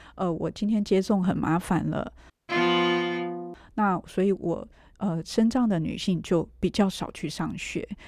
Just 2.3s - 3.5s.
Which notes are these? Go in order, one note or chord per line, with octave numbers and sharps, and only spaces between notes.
F3 B3 F4